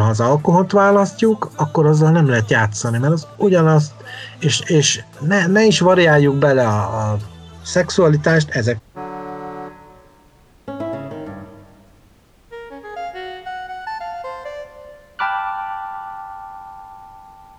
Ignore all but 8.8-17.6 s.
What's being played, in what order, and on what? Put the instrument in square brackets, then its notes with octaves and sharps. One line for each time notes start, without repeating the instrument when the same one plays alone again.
[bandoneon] D3 F#3
[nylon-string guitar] C#4
E4
C#3
D#3
G2
[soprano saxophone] A#4
C#4
G#4
F5
F#4
F#5
F#5
A5
F5
C5
D5
[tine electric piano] G5 A5 B5 D6 F6 F#6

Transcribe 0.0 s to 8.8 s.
ha az alkoholt választjuk, akkor azzal nem lehet játszani, mert az ugyanazt, és, és ne, ne is variáljuk bele a, a szexualitást ezek